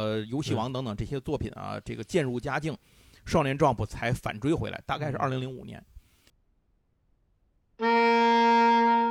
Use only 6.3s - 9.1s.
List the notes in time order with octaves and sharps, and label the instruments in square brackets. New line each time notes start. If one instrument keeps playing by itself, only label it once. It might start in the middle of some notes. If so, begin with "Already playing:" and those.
[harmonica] A#3 A#4